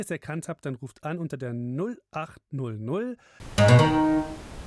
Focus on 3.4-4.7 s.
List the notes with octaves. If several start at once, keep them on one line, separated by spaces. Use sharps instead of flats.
G#2
B2
D#3